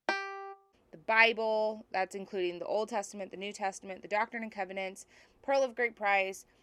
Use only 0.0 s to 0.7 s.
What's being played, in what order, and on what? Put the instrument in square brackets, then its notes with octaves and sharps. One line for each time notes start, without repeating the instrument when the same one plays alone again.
[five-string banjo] G4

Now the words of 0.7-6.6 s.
the Bible, that's including the Old Testament, the New Testament, the Doctrine and Covenants, Pearl of Great Price,